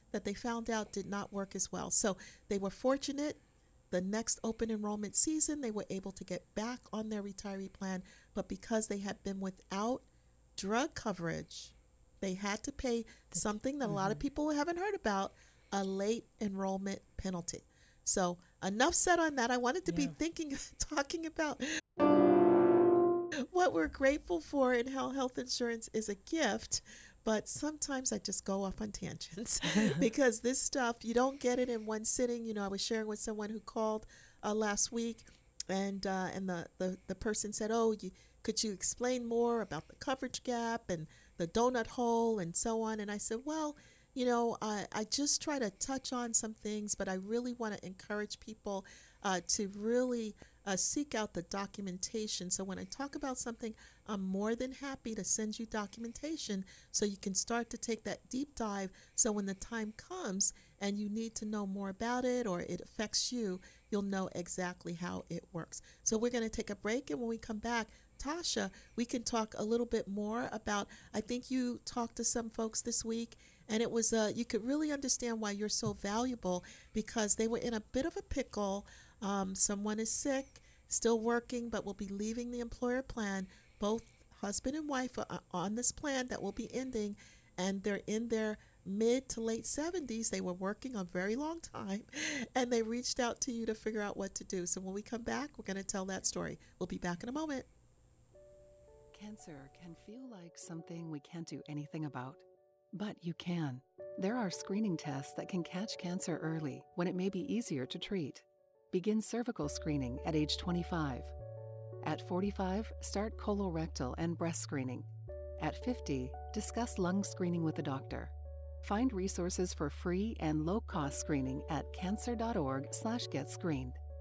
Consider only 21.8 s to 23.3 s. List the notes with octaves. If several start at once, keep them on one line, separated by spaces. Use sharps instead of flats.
C2 G2 B2 D4 F4